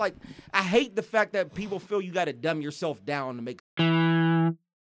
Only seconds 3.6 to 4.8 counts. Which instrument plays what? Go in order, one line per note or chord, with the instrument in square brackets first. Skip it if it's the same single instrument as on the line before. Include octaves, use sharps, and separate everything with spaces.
[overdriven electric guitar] E3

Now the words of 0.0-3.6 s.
Like, I hate the fact that people feel you got to dumb yourself down to make